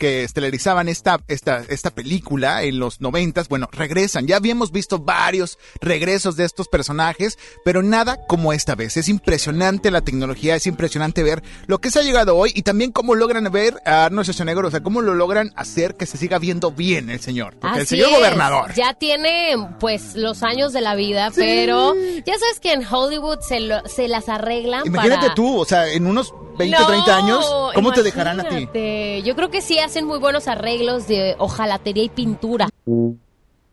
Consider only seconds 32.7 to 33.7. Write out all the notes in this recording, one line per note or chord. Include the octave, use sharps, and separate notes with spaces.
A#2